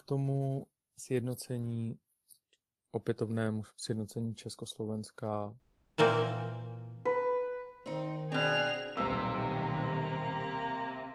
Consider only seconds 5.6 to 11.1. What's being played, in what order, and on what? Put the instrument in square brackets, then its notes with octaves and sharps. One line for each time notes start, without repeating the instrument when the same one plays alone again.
[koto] A#2 E3 A#3 C4
[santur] B4
[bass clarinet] D#3 [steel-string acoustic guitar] C4 D#4
[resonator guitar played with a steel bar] B2 C4 [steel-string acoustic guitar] D4 [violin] G#4 F7
[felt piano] D#1 E6 [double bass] B1 D#3 [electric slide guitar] C3 [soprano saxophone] A#3